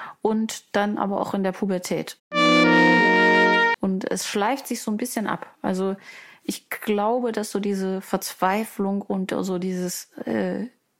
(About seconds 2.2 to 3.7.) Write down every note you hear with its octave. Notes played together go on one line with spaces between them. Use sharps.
F3 B3 D#4 D5
A#4
F#3 A#3 D#4 G#4 D#5